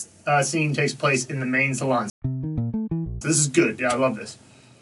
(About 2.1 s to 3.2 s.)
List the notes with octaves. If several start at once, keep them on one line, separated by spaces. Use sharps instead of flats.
C3
D#3
A#2
A3
E3
A#1